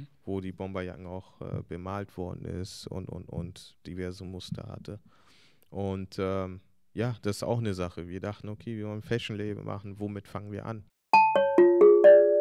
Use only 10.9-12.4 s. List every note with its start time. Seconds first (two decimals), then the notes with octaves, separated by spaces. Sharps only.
11.13 A5
11.36 C#5
11.58 F4
11.81 G#4
12.04 D5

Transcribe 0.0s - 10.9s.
wo die Bomberjacken auch äh, bemalt worden ist und, und, und diverse Muster hatte. Und ähm, ja, das ist auch eine Sache. Wir dachten, okay, wir wollen ein Fashion-Label machen, womit fangen wir an?